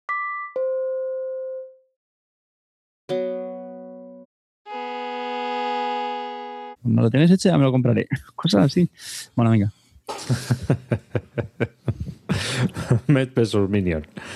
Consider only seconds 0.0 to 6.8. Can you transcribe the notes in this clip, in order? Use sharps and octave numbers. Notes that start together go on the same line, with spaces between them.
D6 B6
C5
F#3 B3
B3 G#4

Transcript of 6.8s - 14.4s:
Cuando lo tienes hecho ya me lo compraré. Cosas así. Bueno, venga. Med vs Minion,